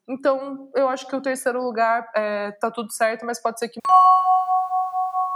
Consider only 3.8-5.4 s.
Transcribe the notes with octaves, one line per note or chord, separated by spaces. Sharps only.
F#5 C#6